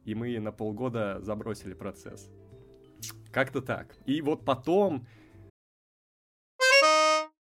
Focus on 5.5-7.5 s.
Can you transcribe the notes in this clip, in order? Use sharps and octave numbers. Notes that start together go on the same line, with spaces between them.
C5
C#5
D#4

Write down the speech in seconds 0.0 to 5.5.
И мы на полгода забросили процесс. Как-то так. И вот потом,